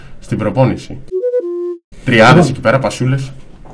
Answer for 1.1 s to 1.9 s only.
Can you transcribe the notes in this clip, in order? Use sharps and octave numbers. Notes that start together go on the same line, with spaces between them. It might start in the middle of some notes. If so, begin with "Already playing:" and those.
F#4
B4
B4
F4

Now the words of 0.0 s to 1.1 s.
στην προπόνηση.